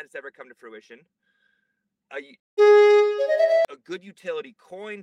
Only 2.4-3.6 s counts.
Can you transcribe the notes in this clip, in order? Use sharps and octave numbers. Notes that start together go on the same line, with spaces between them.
G#4
C#5
D#5
E5
E5